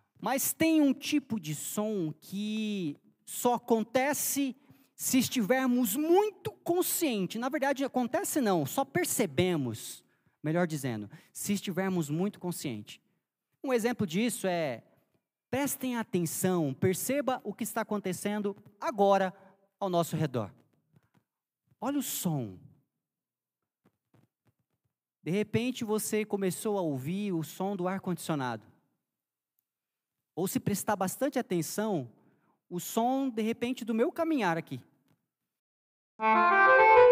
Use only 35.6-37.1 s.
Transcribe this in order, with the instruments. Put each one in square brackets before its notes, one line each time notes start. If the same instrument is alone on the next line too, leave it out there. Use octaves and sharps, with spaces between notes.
[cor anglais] A3
F4
G4
C5
A4
B4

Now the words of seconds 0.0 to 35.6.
Mas tem um tipo de som que só acontece se estivermos muito conscientes. Na verdade, acontece não, só percebemos, melhor dizendo, se estivermos muito conscientes. Um exemplo disso é Prestem atenção, perceba o que está acontecendo agora ao nosso redor. Olha o som. De repente você começou a ouvir o som do ar-condicionado. Ou se prestar bastante atenção, o som, de repente, do meu caminhar aqui.